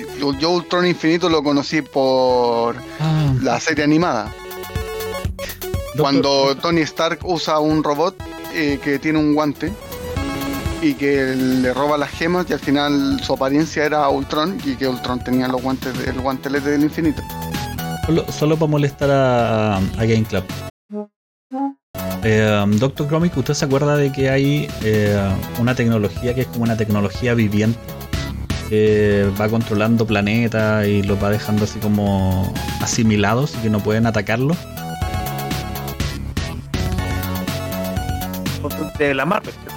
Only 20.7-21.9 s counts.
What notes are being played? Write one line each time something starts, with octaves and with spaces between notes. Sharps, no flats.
G#3
C4
C#4